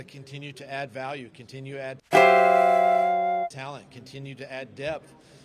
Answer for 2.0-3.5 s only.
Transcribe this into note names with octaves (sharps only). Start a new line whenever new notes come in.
F#3 G4 C5 E5 F5